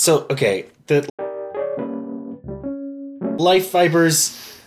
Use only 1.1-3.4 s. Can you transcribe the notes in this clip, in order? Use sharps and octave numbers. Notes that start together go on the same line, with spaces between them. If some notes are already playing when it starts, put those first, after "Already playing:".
G4 A#4 D5 G5
G#4 C#5 D5
D3 G3 A#3 C#4 G4 B4
C#2 G3
C#4
F#3 G3 A3 A#3 C#4